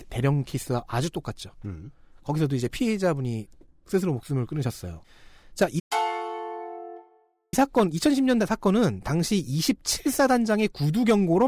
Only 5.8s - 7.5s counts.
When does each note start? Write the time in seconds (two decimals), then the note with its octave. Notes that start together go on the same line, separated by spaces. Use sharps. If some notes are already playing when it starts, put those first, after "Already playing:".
5.92 F4 A4 F#5 C#6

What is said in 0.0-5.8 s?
대령 케이스와 아주 똑같죠. 음. 거기서도 이제 피해자분이 스스로 목숨을 끊으셨어요. 자, 이